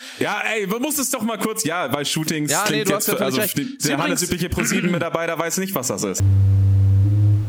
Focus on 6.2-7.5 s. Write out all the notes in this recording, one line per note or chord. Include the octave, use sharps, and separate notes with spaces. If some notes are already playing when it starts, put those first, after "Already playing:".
Already playing: G2
G#2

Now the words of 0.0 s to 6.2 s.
ja, ey, man muss es doch mal kurz, ja, weil Shootings ja, klingt nee, jetzt, für, also die, der handelsübliche ProSieben-Mitarbeiter weiß nicht, was das ist.